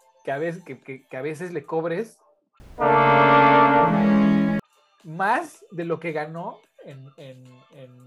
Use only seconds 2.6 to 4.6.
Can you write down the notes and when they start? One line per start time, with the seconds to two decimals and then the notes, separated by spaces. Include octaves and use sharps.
2.81 C#3 A3 A#3 D4
3.84 E3 G#3 C#4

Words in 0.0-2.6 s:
que a veces, que, a veces le cobres